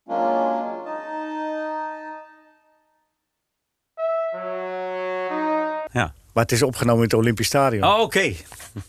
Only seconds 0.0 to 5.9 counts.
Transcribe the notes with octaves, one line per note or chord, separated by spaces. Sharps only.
F#3 G#3 A#3 C#4 D4 F4
D#4 D#5 A5
E5
F#3
D#4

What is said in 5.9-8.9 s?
ja. Maar het is opgenomen in het Olympisch Stadion. Oh, oké.